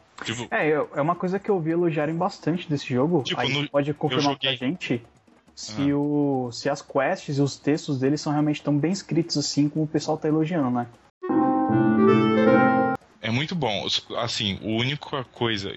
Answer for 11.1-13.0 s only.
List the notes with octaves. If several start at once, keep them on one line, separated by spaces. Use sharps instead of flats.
F#4
C4 D#4
A2 D4
G4
A2 A4
C5
C4 A#4